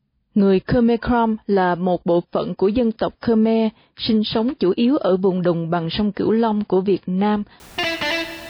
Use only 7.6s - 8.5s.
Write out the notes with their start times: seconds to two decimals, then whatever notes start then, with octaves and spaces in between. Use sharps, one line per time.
7.78 F4
7.84 E4
8.02 D4
8.11 E4